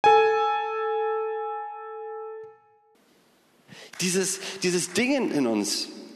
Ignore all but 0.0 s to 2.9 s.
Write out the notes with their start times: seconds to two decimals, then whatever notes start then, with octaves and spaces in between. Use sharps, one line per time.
0.04 A4 G#5